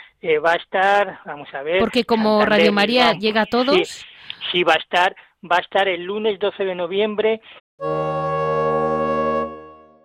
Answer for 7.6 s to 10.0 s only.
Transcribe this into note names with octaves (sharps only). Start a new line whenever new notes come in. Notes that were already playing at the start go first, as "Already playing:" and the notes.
D#2 D#3 C#5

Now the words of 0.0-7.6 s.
eh, va a estar, vamos a ver. Porque como Radio María llega a todos. Sí, va a estar, va a estar el lunes 12 de noviembre,